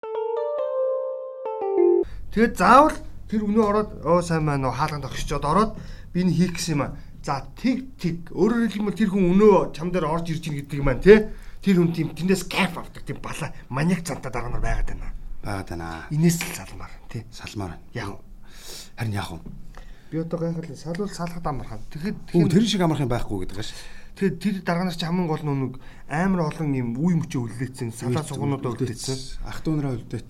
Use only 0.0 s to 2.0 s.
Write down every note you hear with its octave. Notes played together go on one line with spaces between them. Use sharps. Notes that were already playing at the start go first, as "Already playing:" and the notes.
A4
A#4
D5
C5
A4
G4
F4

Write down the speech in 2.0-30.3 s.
Тэгээд заавал тэр өнөө ороод оо сайн маань нөө хаалганд огшчоод ороод би энэ хийх гэсэн юм аа. За тэг тэг өөрөөр хэлбэл тэр хүн өнөө чам дээр орж ирж ийн гэдэг юм байна тий. Тэр хүн тийм тэндээс кайф авдаг тийм бала маниак цантаа дараа нар байгаад байна. Байгаад байна. Инээс л салмаар тий. Салмаар. Яг харин яг би одоо гайхал салвал салхад амархан. Тэгэхэд тэр шиг амархан байхгүй гэдэг ш. Тэгэхээр тэр дарга нар ч хамгийн гол нь нэг амар олон юм үе мөчөө үлдээсэн, салаа сугнуудаа үлдээсэн. Ах トゥ нараа үлдээсэн.